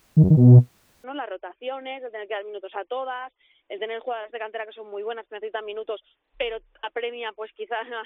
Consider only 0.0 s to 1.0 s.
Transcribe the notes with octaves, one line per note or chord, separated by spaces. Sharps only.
D#3
F#2
D#3
B2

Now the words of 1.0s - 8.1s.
¿no? Las rotaciones, el tener que dar minutos a todas, el tener jugadoras de cantera que son muy buenas, que necesitan minutos, pero apremia pues quizás